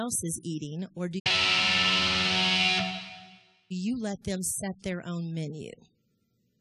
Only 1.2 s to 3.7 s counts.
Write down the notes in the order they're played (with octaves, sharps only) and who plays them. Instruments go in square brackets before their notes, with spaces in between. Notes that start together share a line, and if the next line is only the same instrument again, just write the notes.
[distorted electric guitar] F#3 E5